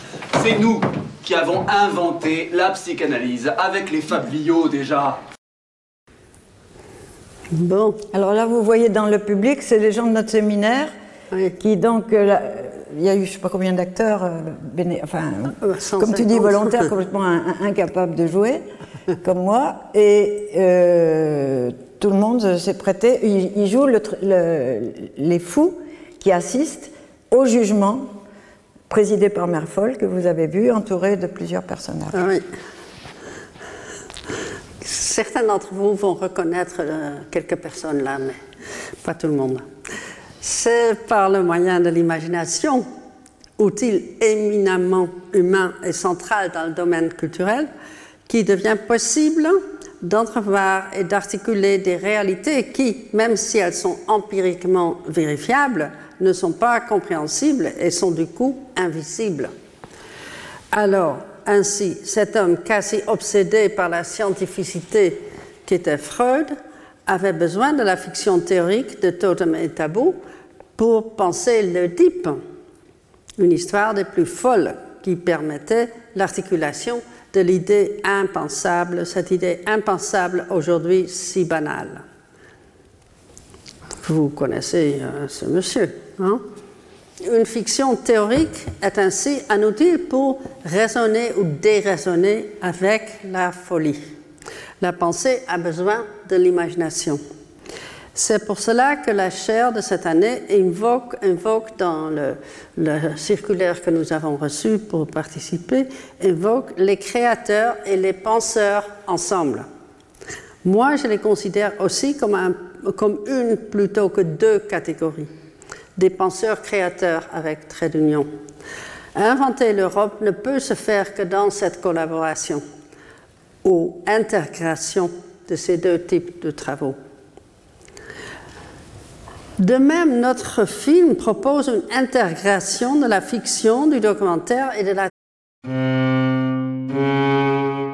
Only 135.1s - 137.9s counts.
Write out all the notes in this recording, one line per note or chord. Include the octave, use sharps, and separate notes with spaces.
C3
C#3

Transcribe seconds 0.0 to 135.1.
C'est nous qui avons inventé la psychanalyse, avec les fabliaux déjà. Bon, Alors là, vous voyez dans le public, c'est les gens de notre séminaire Oui. qui donc, euh, là, il y a eu je sais pas combien d'acteurs, euh, béné- enfin, Euh, 150. comme tu dis, volontaires, complètement in- in- incapables de jouer, comme moi, et euh, tout le monde s'est prêté. Il, joue les fous qui assistent au jugement présidé par Merfol, que vous avez vu, entouré de plusieurs personnages. Ah oui. Certains d'entre vous vont reconnaître euh, quelques personnes là, mais pas tout le monde. C'est par le moyen de l'imagination, outil éminemment humain et central dans le domaine culturel, qui devient possible d'entrevoir et d'articuler des réalités qui, même si elles sont empiriquement vérifiables, ne sont pas compréhensibles et sont du coup invisibles. Alors, ainsi, cet homme quasi obsédé par la scientificité qui était Freud avait besoin de la fiction théorique de Totem et Tabou pour penser l'Oedipe, une histoire des plus folles qui permettait l'articulation de l'idée impensable, cette idée impensable aujourd'hui si banale. Vous connaissez euh, ce monsieur. Hein? Une fiction théorique est ainsi un outil pour raisonner ou déraisonner avec la folie. La pensée a besoin de l'imagination. C'est pour cela que la chaire de cette année invoque, invoque dans le, le, circulaire que nous avons reçu pour participer, invoque les créateurs et les penseurs ensemble. Moi, je les considère aussi comme, un, comme une plutôt que deux catégories. Des penseurs créateurs avec trait d'union. Inventer l'Europe ne peut se faire que dans cette collaboration ou intégration de ces deux types de travaux. De même, notre film propose une intégration de la fiction, du documentaire et de la